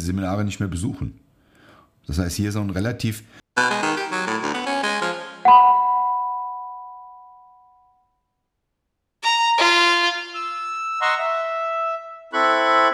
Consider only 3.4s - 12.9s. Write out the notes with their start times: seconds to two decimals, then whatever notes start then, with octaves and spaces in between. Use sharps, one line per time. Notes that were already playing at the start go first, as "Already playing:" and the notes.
3.57 B2
3.71 G#3
3.82 D#3
3.97 G4
4.11 F#3
4.27 A2
4.42 D2
4.54 B3
4.66 C#4
4.83 G#3
5.02 F3
5.45 F#5 B5
9.23 A#5
9.58 F4
10.34 E6
11.01 D#5 F#5 A#5 C6 C#6 E6
11.18 E5
12.33 C4 E4 A4 B5 C#6 F#6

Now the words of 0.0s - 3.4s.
Seminare nicht mehr besuchen. Das heißt, hier ist auch ein relativ